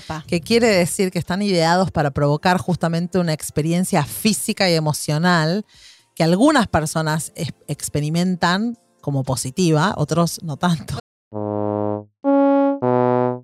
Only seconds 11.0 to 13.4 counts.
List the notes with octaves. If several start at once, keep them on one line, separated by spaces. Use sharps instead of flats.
G#2
C#4
B2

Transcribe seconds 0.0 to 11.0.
que quiere decir que están ideados para provocar justamente una experiencia física y emocional que algunas personas experimentan como positiva, otros no tanto.